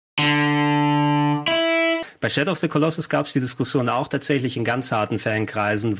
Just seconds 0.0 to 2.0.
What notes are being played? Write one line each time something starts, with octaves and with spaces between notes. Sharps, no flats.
D3
E4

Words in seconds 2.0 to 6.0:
Bei Shadow of the Colossus gab es die Diskussion auch tatsächlich in ganz harten Fankreisen,